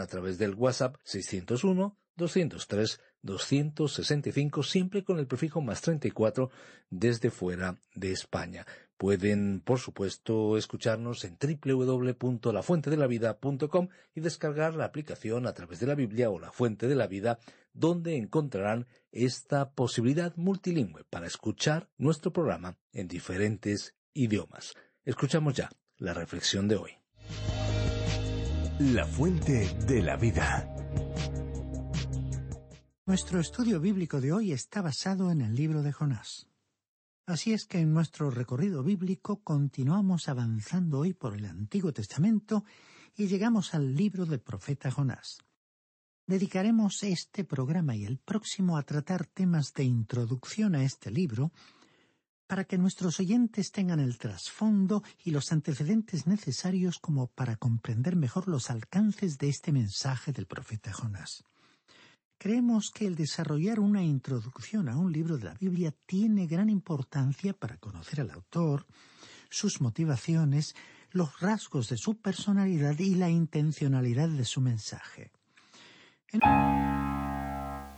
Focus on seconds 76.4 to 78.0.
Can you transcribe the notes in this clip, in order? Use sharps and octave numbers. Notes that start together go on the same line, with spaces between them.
C#2 G#5 A5 D#7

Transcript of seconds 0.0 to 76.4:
a través del WhatsApp 601 203 265 siempre con el prefijo más 34 desde fuera de España. Pueden, por supuesto, escucharnos en www.lafuentedelavida.com y descargar la aplicación a través de la Biblia o la Fuente de la Vida, donde encontrarán esta posibilidad multilingüe para escuchar nuestro programa en diferentes idiomas. Escuchamos ya la reflexión de hoy. La Fuente de la Vida. Nuestro estudio bíblico de hoy está basado en el libro de Jonás. Así es que en nuestro recorrido bíblico continuamos avanzando hoy por el Antiguo Testamento y llegamos al libro del profeta Jonás. Dedicaremos este programa y el próximo a tratar temas de introducción a este libro, para que nuestros oyentes tengan el trasfondo y los antecedentes necesarios como para comprender mejor los alcances de este mensaje del profeta Jonás. Creemos que el desarrollar una introducción a un libro de la Biblia tiene gran importancia para conocer al autor, sus motivaciones, los rasgos de su personalidad y la intencionalidad de su mensaje. En